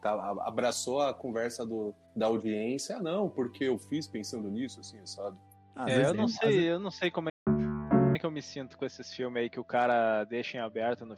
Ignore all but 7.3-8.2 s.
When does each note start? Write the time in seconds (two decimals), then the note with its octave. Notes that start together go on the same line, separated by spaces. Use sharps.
7.47 D2
7.91 C#3 F#3 A3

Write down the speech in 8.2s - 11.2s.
é que eu me sinto com esses filmes aí que o cara deixa em aberto no